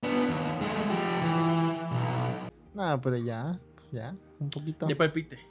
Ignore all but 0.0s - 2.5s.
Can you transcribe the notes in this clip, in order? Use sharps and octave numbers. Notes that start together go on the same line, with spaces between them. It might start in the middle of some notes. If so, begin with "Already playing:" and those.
B3 D4
D#2
G#3 A3
F3 G4
E3
B1